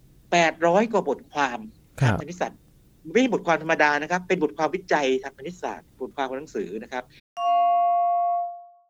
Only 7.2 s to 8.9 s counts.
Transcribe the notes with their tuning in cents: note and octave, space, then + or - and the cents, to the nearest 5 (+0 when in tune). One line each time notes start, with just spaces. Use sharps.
F5 +0 C#6 +0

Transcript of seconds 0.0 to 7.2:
800 กว่าบทความ ทางคณิตศาสตร์ไม่ใช่บทความธรรมดานะครับ เป็นบทความวิจัยทางคณิตศาสตร์บทความของหนังสือนะครับ